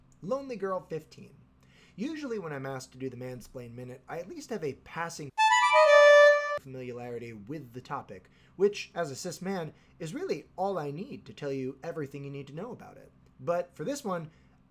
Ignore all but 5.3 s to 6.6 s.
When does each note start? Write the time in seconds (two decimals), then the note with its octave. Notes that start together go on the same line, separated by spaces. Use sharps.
5.39 A5
5.51 B5
5.63 D6
5.74 D#5
5.86 D5